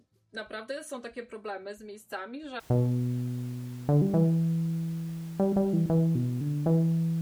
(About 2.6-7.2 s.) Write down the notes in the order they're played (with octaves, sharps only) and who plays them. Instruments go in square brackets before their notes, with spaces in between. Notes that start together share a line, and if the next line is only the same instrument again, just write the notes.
[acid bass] B2
D3
G3
E3
G3
G3
E3
E3
B2
D3
E3